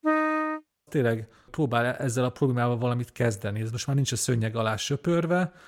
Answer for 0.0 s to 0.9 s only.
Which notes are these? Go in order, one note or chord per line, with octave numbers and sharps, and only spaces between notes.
D#4